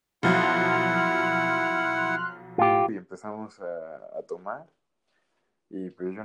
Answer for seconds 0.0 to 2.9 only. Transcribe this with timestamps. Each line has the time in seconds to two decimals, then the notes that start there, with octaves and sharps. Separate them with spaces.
0.23 B1 F3 F#3 E4 F#5 C6 F6 F#6
2.58 A2 F4 G4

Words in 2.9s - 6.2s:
y empezamos a, tomar. Y pues yo